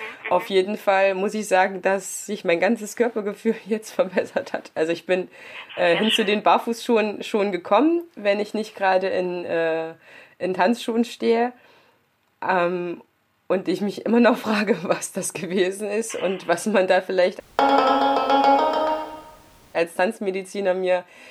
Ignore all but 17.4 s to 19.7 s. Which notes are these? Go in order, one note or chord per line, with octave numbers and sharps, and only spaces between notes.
C#4
C#4
C4
C#4
C#4
C4
C#4
C#4
D#4
D#4
D#4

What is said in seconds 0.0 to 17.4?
Auf jeden Fall muss ich sagen, dass sich mein ganzes Körpergefühl jetzt verbessert hat. Also ich bin äh, hin zu den Barfußschuhen schon gekommen, wenn ich nicht gerade in äh, in Tanzschuhen stehe ähm, und ich mich immer noch frage, was das gewesen ist und was man da vielleicht